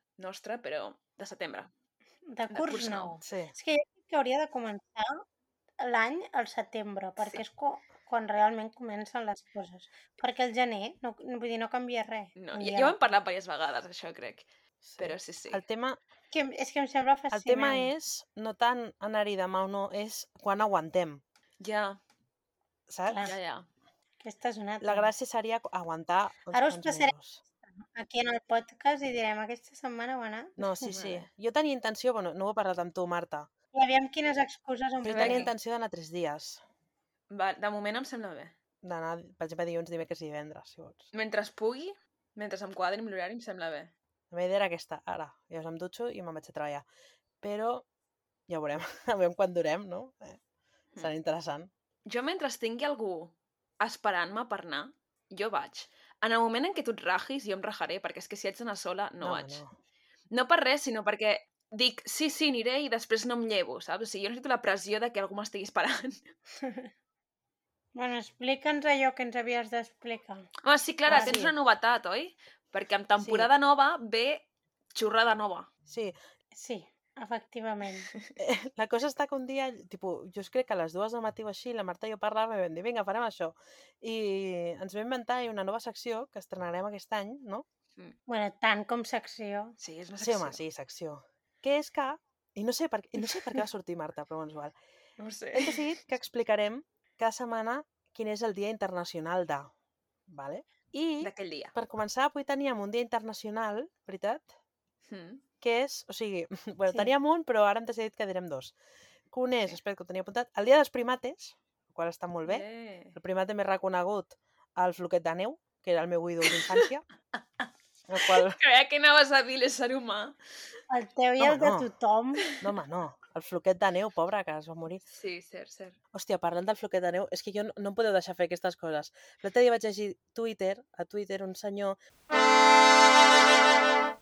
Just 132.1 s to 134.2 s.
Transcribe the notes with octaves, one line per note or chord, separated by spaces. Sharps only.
A3 C4 D4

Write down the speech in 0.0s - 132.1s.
nostre, però de setembre. De de curs curs nou. nou. Sí. És que jo crec que hauria de començar l'any al setembre, perquè és co quan realment comencen les coses. Perquè el gener, no, no, vull dir, no canvia res. No, ja, ja ho hem parlat diverses vegades, això crec. sí. Però sí, sí. El tema, Que, és que em sembla el fascinant. tema és no tant anar-hi demà o no, és quan aguantem, Ja, saps? Clar. ja, ja. Aquesta és una altra. La gràcia seria aguantar uns Ara us passaré-. Aquí en el podcast i direm, aquesta setmana ho ha anat. No, sí, sí. Jo tenia intenció, bueno, no ho he parlat amb tu, Marta, I aviam quines excuses em jo tenia intenció d'anar tres dies. Va, de moment em sembla bé. D'anar, per exemple, dilluns, dimecres i divendres, si vols. Mentre es pugui, mentre em quadri amb l'horari, em sembla bé. La meva idea era aquesta, ara. Llavors em dutxo i me'n vaig a treballar. Però ja ho veurem, a veure quan durem, no? Eh, serà interessant. Jo, mentre tingui algú esperant-me per anar, jo vaig. En el moment en què tu et rajis, jo em rajaré, perquè és que si haig d'anar sola, no, home, vaig. No. No per res, sinó perquè dic, sí, sí, aniré i després no em llevo, saps? O sigui, jo necessito la pressió de que algú m'estigui esperant. Bueno, explica'ns allò que ens havies d'explicar. Home, sí, Clara, Ah, tens sí. una novetat, oi? Perquè amb temporada nova ve xurrada nova. Sí, Sí, efectivament. la cosa està que un dia, tipus, jo crec que a les dues del matí o així, la Marta i jo parlàvem i vam dir, vinga, farem això. I ens vam inventar una nova secció que estrenarem aquest any, no? Bueno, tant com secció. Sí, és una Sí, secció. home, sí, secció. Que és que, i no sé per, i no sé per què va sortir Marta, però bueno, és igual. No ho sé. Hem decidit que explicarem cada setmana quin és el Dia Internacional de, vale? I D'aquell dia. per començar, avui teníem un dia internacional, veritat? Mm. Que és, o sigui, bueno, Sí. teníem un, però ara hem decidit que direm dos. Que un és, espera que ho tenia apuntat, el dia dels primates, el qual està molt bé. Eh. El primate més reconegut, el floquet de neu, que era el meu ídol d'infància. el qual, Creia que anaves a dir l'ésser humà. El teu i No, el de no. tothom. no home, no, el floquet de neu, pobre, que es va morir. Sí, cert, cert. Hòstia, parlant del floquet de neu, és que jo no, no em podeu deixar fer aquestes coses. L'altre dia vaig llegir Twitter, a Twitter un senyor